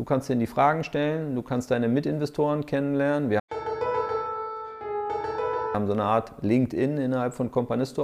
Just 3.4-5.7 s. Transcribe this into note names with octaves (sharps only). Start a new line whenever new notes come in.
A4
A4
B4
A4
A4
G#4
A4
A4
B4
A4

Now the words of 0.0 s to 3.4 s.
kannst ihnen die Fragen stellen, du kannst deine Mitinvestoren kennenlernen. Wir